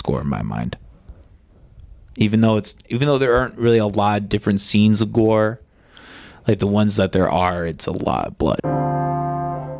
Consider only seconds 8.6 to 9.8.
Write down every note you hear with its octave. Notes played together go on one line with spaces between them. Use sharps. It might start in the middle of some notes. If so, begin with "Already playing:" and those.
D2 D3 F3 G3 C4
C3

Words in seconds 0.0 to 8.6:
score in my mind. Even though it's even though there aren't really a lot of different scenes of gore, like the ones that there are, it's a lot of blood,